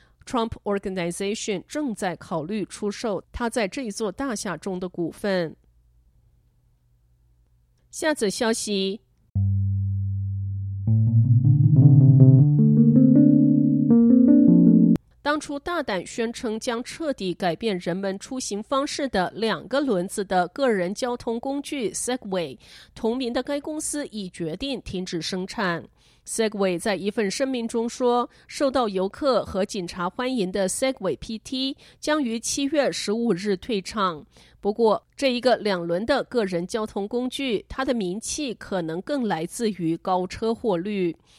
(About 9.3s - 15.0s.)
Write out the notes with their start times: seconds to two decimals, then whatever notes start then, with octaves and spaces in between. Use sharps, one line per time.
9.36 G2
10.87 A2
11.07 A#2
11.25 C3
11.45 D3
11.64 D#3
11.76 C3
11.82 D3
12.01 C3
12.20 C3
12.39 D3
12.59 A3
12.77 A#3
12.96 C4
13.16 D4
13.90 A#3
14.10 C4
14.28 D4
14.48 F3
14.67 A3